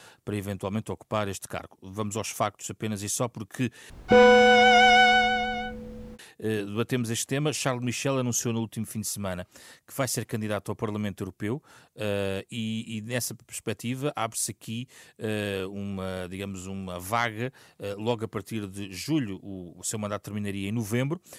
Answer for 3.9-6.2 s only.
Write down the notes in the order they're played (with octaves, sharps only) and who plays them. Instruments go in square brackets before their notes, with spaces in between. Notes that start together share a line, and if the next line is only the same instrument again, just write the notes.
[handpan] A3 B4 [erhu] F#5